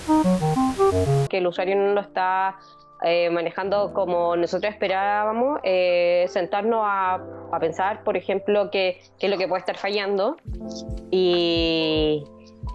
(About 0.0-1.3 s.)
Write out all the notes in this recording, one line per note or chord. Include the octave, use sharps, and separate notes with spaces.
D#4
F#3
D#3
C4
G4
F#2
C#3